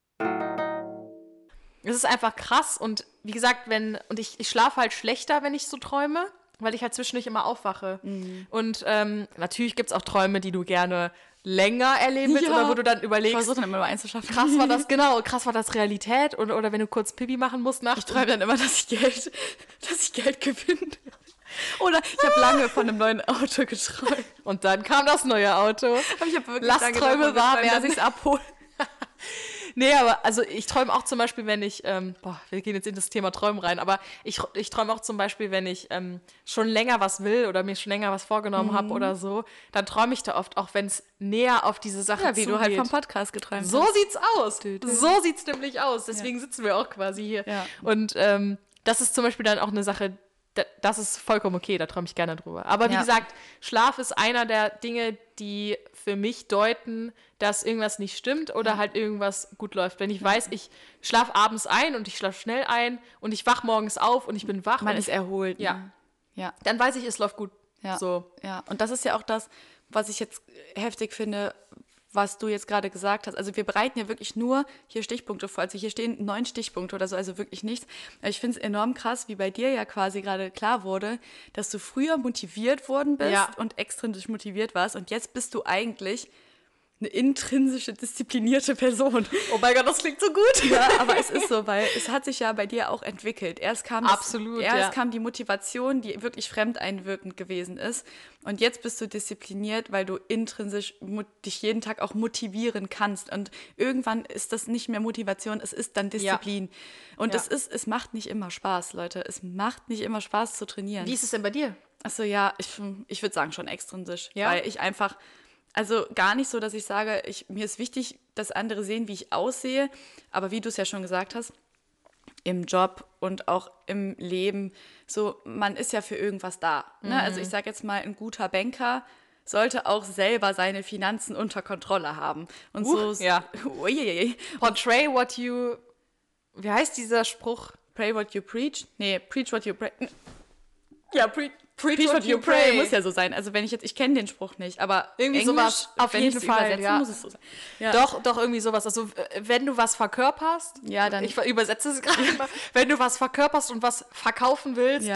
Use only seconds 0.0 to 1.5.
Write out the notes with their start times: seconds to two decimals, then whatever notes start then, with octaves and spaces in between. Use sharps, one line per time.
0.20 A2 F#3 F4
0.40 D#4
0.58 D#4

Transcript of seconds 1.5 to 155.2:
es ist einfach krass und wie gesagt, wenn, und ich, ich schlafe halt schlechter, wenn ich so träume, weil ich halt zwischendurch immer aufwache. Mhm. Und ähm, natürlich gibt's auch Träume, die du gerne länger erleben willst oder wo du dann Ich überlegst, versuche dann immer einzuschaffen. krass war das, genau, krass war das Realität oder, oder wenn du kurz Pipi machen musst nachts. Ich träume dann immer, dass ich Geld, dass ich Geld gewinne. Oder ich habe lange von einem neuen Auto geträumt. Und dann kam das neue Auto. Aber ich habe wirklich Lass Träume wahr geträumt, dass werden. ich es abhole. Nee, aber also ich träume auch zum Beispiel, wenn ich, ähm, boah, wir gehen jetzt in das Thema Träumen rein, aber ich, ich träume auch zum Beispiel, wenn ich ähm, schon länger was will oder mir schon länger was vorgenommen Mhm. habe oder so, dann träume ich da oft, auch wenn es näher auf diese Sache Ja, wie zugeht. du halt vom Podcast geträumt So hast. sieht's aus. So sieht's nämlich aus. Deswegen sitzen wir auch quasi hier. Ja. Und ähm, das ist zum Beispiel dann auch eine Sache, das ist vollkommen okay, da träume ich gerne drüber. Aber wie Ja. gesagt, Schlaf ist einer der Dinge, die für mich deuten, dass irgendwas nicht stimmt oder halt irgendwas gut läuft. Wenn ich weiß, ich schlafe abends ein und ich schlafe schnell ein und ich wach morgens auf und ich bin wach Man und ist ich, erholt. Ja. Ne? Ja. dann weiß ich, es läuft gut. Ja. So. Ja. Und das ist ja auch das, was ich jetzt heftig finde, was du jetzt gerade gesagt hast. Also wir bereiten ja wirklich nur hier Stichpunkte vor. Also hier stehen neun Stichpunkte oder so, also wirklich nichts. Ich finde es enorm krass, wie bei dir ja quasi gerade klar wurde, dass du früher motiviert worden bist Ja. und extrinsisch motiviert warst. Und jetzt bist du eigentlich eine intrinsische, disziplinierte Person. Oh mein Gott, das klingt so gut. Ja, aber es ist so, weil es hat sich ja bei dir auch entwickelt. Erst kam das, Absolut, erst ja. kam die Motivation, die wirklich fremdeinwirkend gewesen ist. Und jetzt bist du diszipliniert, weil du intrinsisch dich jeden Tag auch motivieren kannst. Und irgendwann ist das nicht mehr Motivation, es ist dann Disziplin. Und Ja. es ist, es macht nicht immer Spaß, Leute. Es macht nicht immer Spaß zu trainieren. Wie ist es denn bei dir? Achso, ja, ich, ich würde sagen schon extrinsisch. Ja? Weil ich einfach, also gar nicht so, dass ich sage, ich, mir ist wichtig, dass andere sehen, wie ich aussehe. Aber wie du es ja schon gesagt hast, im Job und auch im Leben, so, man ist ja für irgendwas da. Ne? Also ich sage jetzt mal, ein guter Banker sollte auch selber seine Finanzen unter Kontrolle haben. Und Uh, so, ja. Uiuiui. Portray what you. Wie heißt dieser Spruch? Pray what you preach. Nee, preach what you pray. Ja, pre Preach what you pray. Muss ja so sein. Also wenn ich jetzt, ich kenne den Spruch nicht, aber Irgendwie Englisch, sowas, auf wenn jeden Fall, ja. muss es so sein. Ja. Doch, doch, irgendwie sowas. Also, wenn du was verkörperst, Ja, dann- ich übersetze es gerade wenn du was verkörperst und was verkaufen willst, Ja.